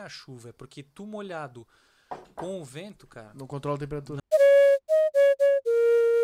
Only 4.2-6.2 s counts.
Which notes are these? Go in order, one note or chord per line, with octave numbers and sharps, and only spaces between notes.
D#5
C#5
D#5
C#5
C#5
A#4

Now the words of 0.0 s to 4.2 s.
a chuva, é porque tu molhado com o vento, cara, Não controla a temperatura.